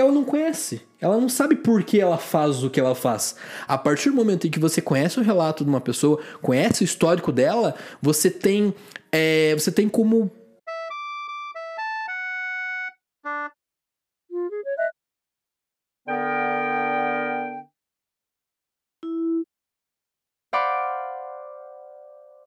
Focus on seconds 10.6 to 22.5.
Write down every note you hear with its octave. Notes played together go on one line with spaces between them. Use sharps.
E5
D6
D6
E5
A5
F#5
D4
F4
G#4
C#5
D#5 E5 F#6
D3 B3 A#4 G5
E4
C5 D5 F5 F#5 B5 D6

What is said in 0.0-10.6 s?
ela não conhece. Ela não sabe por que ela faz o que ela faz. A partir do momento em que você conhece o relato de uma pessoa, conhece o histórico dela, você tem, é, você tem como